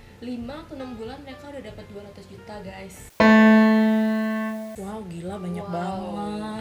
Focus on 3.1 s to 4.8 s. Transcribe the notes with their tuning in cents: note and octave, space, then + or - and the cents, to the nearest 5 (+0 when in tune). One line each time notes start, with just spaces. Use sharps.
A3 -10